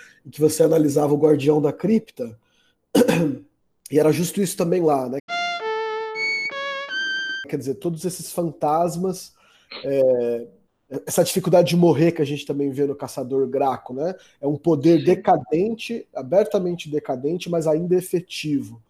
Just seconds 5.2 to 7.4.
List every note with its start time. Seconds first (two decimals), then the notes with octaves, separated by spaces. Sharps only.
5.30 F5
5.63 A4
6.17 C#7
6.53 C#5
6.91 G6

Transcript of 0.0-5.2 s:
em que você analisava o guardião da cripta, e era justo isso também lá, né?